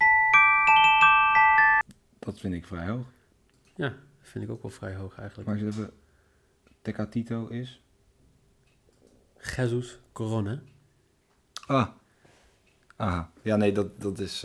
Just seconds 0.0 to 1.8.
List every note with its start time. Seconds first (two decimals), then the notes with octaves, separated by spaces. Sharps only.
0.01 A5 B6
0.34 D6 G6 D7
0.67 A5 E7
0.76 G7
0.84 E7
1.01 D6 G6 E7
1.35 A5 B6
1.58 A6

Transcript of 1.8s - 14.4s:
Dat vind ik vrij hoog. Ja, vind ik ook wel vrij hoog eigenlijk. Maar als je even... Tecatito is? Jesus Corona. Ah. Aha. Ja, nee, dat, dat is...